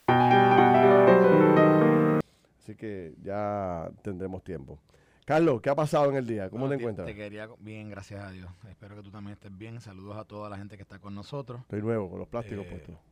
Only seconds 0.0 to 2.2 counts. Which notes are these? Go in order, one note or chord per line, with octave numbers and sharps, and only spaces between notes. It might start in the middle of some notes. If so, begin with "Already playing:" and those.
B2 G5
G#5
G3 G5
G5
B2 F#5
E5
G3
D5
F#3 C5
B4
D#3
A4
D#3 D#5
A#3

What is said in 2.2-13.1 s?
Así que ya tendremos tiempo. Carlos, ¿qué ha pasado en el día? ¿Cómo Bueno, te encuentras? Te quería bien, gracias a Dios. Espero que tú también estés bien. Saludos a toda la gente que está con nosotros. Estoy nuevo, con los plásticos Eh, puestos.